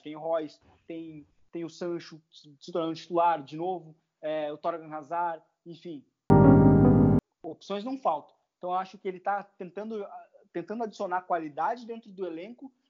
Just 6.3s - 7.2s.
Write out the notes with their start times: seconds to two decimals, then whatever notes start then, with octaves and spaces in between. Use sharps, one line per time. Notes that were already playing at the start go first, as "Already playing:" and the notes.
Already playing: A#1 G#2 D#3 G3 A#3 C4 D4
6.44 B3 C#4
6.85 B3